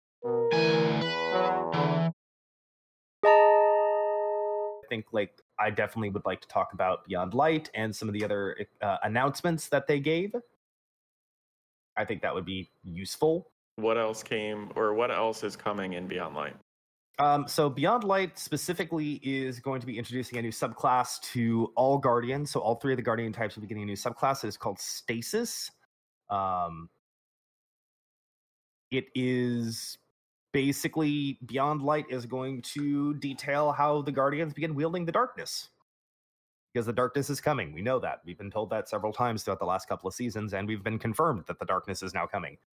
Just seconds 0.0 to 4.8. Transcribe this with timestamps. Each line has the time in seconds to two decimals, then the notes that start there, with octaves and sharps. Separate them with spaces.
0.25 B2 A#4
0.53 D2 E3 G#5
1.01 E2 B4
1.31 F#3
1.73 D3 E3
3.23 G#4 D#5 A5 A#5